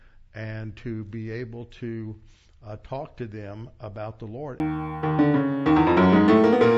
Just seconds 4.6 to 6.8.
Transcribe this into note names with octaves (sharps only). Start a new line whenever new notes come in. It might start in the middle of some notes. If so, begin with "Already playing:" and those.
Already playing: D#2 D#3
D#2 D#3
D3
C#3
D#2 D#3
E2 E3
F2 F3
F#2 F#3
G#2 G#3
A2 A3
A#3
B3
A#2 A#3